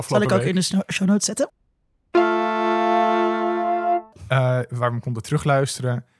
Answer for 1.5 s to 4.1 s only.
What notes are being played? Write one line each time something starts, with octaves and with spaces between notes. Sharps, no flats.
A3 F4 F5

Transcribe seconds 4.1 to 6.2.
Uh, waar we konden terugluisteren.